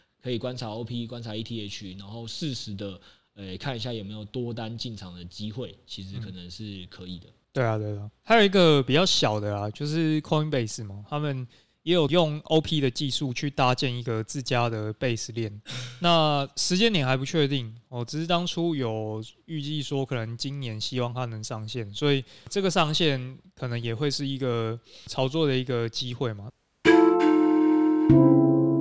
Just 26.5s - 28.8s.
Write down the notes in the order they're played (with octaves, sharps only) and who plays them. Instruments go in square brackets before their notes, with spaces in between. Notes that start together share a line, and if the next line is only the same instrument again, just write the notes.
[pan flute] E4 [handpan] F4 A4
[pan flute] D#4
[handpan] C#3 C4 E4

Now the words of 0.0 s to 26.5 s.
可以观察 OP，观察 ETH，然后适时的，呃，看一下有没有多单进场的机会，其实可能是可以的。对啊，对啊。还有一个比较小的啊，就是 Coinbase 嘛，他们 也有用 OP 的技术去搭建一个自家的 Base 链。那时间点还不确定哦，只是当初有预计说可能今年希望它能上线，所以这个上线可能也会是一个炒作的一个机会嘛。